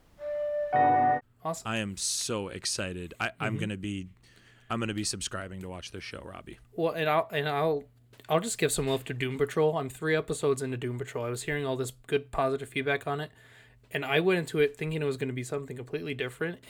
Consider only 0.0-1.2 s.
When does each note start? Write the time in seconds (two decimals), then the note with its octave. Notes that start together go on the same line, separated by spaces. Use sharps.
0.19 D5
0.73 G#1 C#3 B3 D4 D#5 F#5 A#6